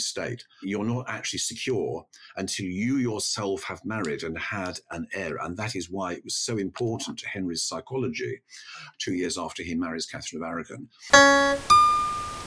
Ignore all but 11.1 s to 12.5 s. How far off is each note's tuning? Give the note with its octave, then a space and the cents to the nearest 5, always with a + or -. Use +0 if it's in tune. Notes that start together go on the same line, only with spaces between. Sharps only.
C#4 +10
D6 +45